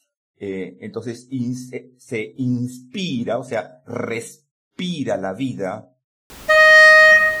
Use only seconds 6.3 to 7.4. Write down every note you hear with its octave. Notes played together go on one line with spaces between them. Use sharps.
D#5